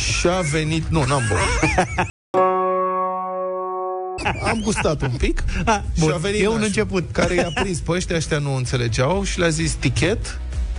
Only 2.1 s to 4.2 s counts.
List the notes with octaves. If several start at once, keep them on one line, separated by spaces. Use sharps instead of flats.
F#3 C#5